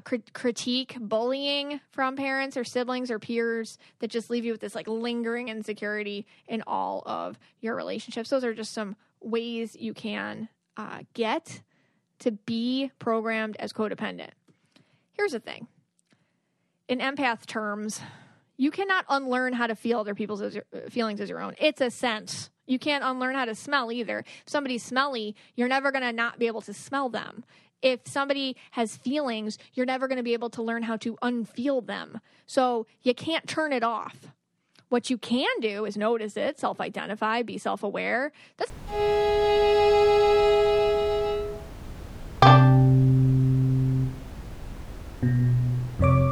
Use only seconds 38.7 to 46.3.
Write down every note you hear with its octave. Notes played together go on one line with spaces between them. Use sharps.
G#4 E5
C3 D4 G4
B2
F2 C3 C#5 D6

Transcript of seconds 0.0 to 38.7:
crit- critique bullying from parents or siblings or peers that just leave you with this like lingering insecurity in all of your relationships. Those are just some ways you can uh, get to be programmed as codependent. Here's the thing in empath terms, you cannot unlearn how to feel other people's as your, feelings as your own. It's a sense. You can't unlearn how to smell either. If somebody's smelly, you're never going to not be able to smell them if somebody has feelings, you're never going to be able to learn how to unfeel them. So you can't turn it off. What you can do is notice it, self identify, be self aware. That's